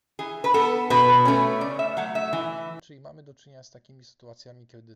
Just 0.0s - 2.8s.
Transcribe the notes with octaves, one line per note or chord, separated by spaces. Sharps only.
E3 G#4
B4
B3 A4
B2 B4
A3 C#4
C#3 D5
E5
F#3 A3 F#5
E5
E3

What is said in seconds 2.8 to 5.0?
czyli mamy do czynienia z takimi sytuacjami, kiedy